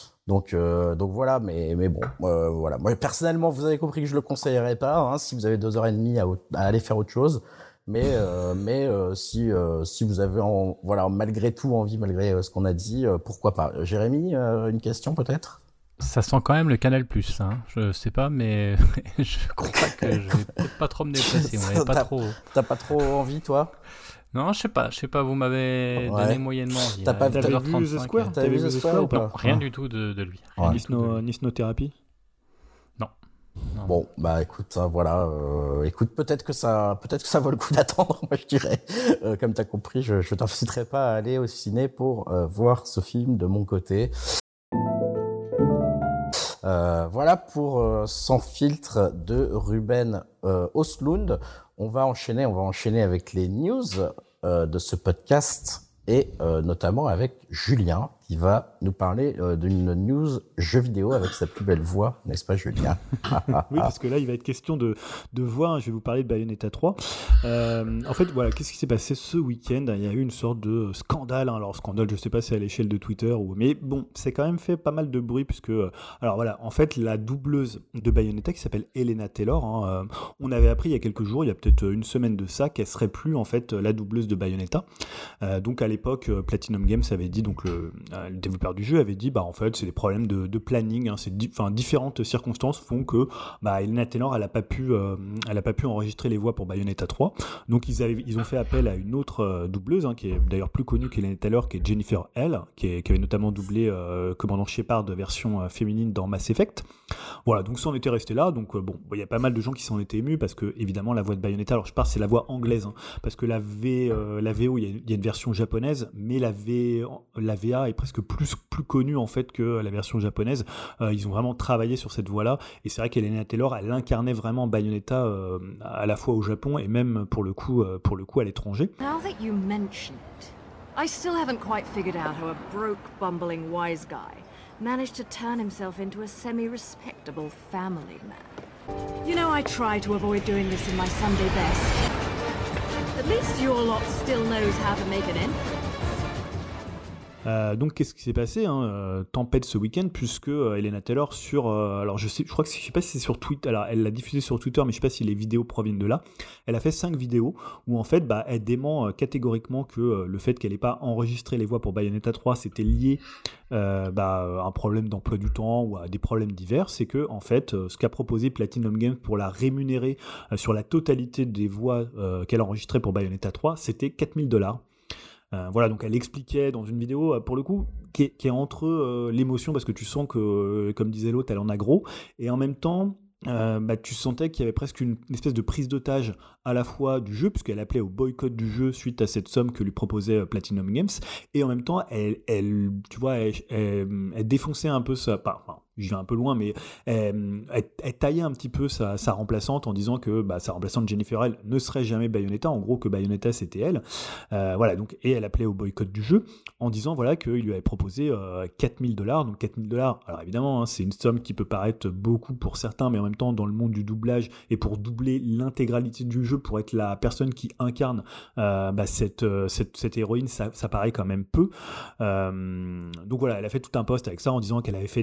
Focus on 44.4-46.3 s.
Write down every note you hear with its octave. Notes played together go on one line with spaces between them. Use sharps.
A2 F3 B3 A5
E5
B4
A4
B4
D2 C3 G#3 D4 A4
D5
E5
F5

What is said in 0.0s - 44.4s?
Donc euh, donc voilà, mais mais bon, euh, voilà. Moi personnellement, vous avez compris que je le conseillerais pas. Hein, si vous avez deux heures et demie à, à aller faire autre chose. Mais euh, mais euh, si euh, si vous avez en, voilà malgré tout envie malgré euh, ce qu'on a dit, euh, pourquoi pas. Jérémy, euh, une question peut-être? Ça sent quand même le Canal Plus, hein. Je sais pas, mais je crois que je vais peut-être pas trop me déplacer. On pas T'as- trop. T'as pas trop envie toi? Non, je sais pas. Je sais pas. Vous m'avez Ouais. donné moyennement envie. T'as pas- vu 2h35, The Square? T'avais vu The Square ou pas? Non, rien Ah. du tout de, de lui. Ouais. Rien du tout de Nisno. Bon, bah écoute, hein, voilà, euh, écoute, peut-être que ça, peut-être que ça vaut le coup d'attendre, moi je dirais. Euh, comme t'as compris, je, je t'inciterai pas à aller au ciné pour euh, voir ce film de mon côté.